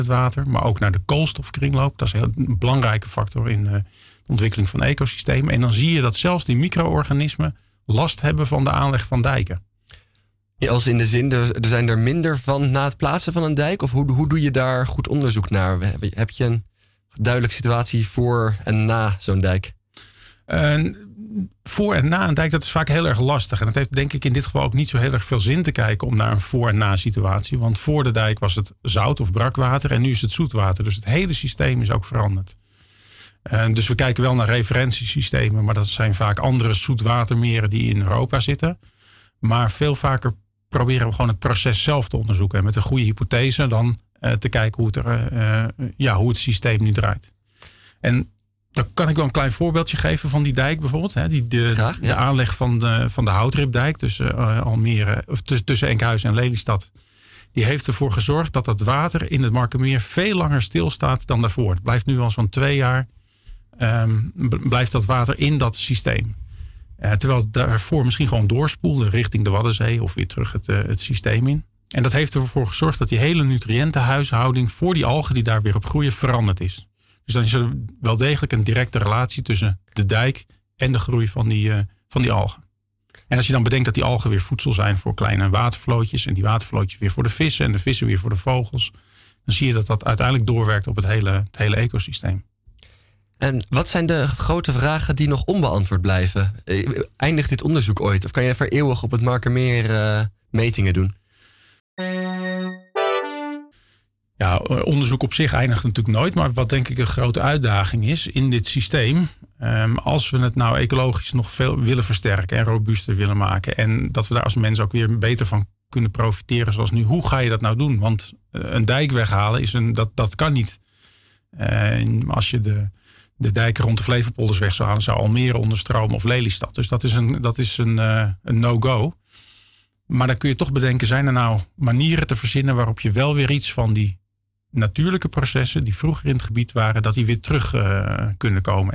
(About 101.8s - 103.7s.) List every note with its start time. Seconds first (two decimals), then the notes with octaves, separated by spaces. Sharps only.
101.98 F#3 A#6
102.95 G4 A4 B4 D5 E5
103.22 D4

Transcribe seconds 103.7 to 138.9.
Ja, eh, onderzoek op zich eindigt natuurlijk nooit. Maar wat denk ik een grote uitdaging is in dit systeem. ehm, als we het nou ecologisch nog veel willen versterken en robuuster willen maken. En dat we daar als mensen ook weer beter van kunnen profiteren zoals nu. Hoe ga je dat nou doen? Want een dijk weghalen, is een, dat, dat kan niet. En als je de, de dijken rond de Flevopolders weg zou halen, zou Almere onderstromen of Lelystad. Dus dat is een, dat is een, eh, een no-go. Maar dan kun je toch bedenken, zijn er nou manieren te verzinnen waarop je wel weer iets van die natuurlijke processen die vroeger in het gebied waren, dat die weer terug eh, kunnen komen.